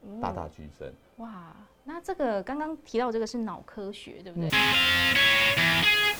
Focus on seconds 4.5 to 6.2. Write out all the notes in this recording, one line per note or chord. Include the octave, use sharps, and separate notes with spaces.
C4 G#4
C4 F5
E4 C#5
E2
G#4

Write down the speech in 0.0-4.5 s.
大大剧增。哇，那这个刚刚提到这个是脑科学，对不对？